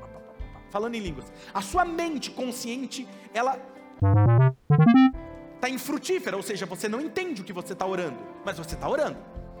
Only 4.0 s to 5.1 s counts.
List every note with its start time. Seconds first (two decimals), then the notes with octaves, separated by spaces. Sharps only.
4.02 G2
4.14 G#2
4.26 A#2
4.38 C3
4.70 D3
4.78 D#3
4.86 A#3
4.94 C4